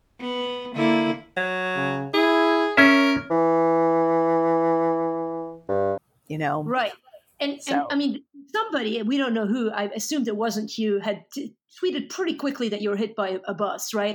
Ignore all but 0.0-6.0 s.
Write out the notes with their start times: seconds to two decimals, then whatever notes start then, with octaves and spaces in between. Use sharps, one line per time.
0.20 B3
0.75 D3 A#3 E4
1.37 F#3
1.75 C#3
2.14 E4 G#4
2.77 C#4 A#4 C#5 E5
3.30 E3
5.68 G2